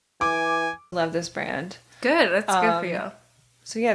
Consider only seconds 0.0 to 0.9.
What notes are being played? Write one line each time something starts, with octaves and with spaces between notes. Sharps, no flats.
E3 G#5 D6